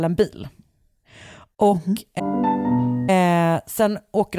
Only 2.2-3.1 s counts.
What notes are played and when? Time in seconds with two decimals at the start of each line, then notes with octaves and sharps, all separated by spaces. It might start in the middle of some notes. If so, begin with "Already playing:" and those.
Already playing: D3 G3 D4 F5 B5
2.33 B3
2.44 A5
2.65 B2 A#5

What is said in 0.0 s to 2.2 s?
en bil. Och